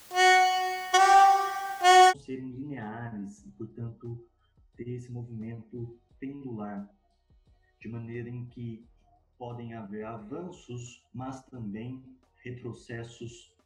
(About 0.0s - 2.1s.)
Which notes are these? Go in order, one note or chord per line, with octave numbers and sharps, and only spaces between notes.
F#4
F#4
G4
F#4